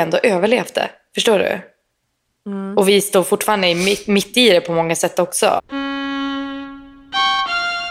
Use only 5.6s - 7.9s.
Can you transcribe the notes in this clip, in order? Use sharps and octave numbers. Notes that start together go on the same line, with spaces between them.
C#4
G5 C#6
F5 F6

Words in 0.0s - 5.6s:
ändå överlevt det. Förstår du? Och vi står fortfarande i mitt, mitt i det på många sätt också,